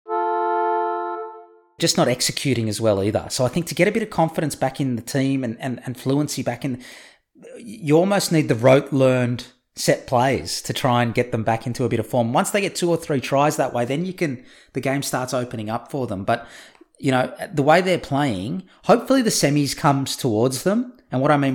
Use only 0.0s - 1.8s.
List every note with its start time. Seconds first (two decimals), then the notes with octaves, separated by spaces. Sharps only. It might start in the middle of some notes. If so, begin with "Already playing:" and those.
0.08 F4 A4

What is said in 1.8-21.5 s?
just not executing as well either. So I think to get a bit of confidence back in the team and, and, and fluency back in, you almost need the rote learned set plays to try and get them back into a bit of form. Once they get two or three tries that way, then you can, the game starts opening up for them. But, you know, the way they're playing, hopefully the semis comes towards them. And what I mean